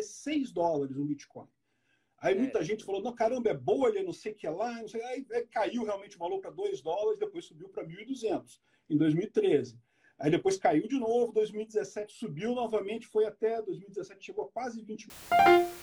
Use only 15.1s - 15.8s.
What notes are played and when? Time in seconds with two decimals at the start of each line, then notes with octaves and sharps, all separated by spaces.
15.32 F5
15.39 G5
15.46 F4 F5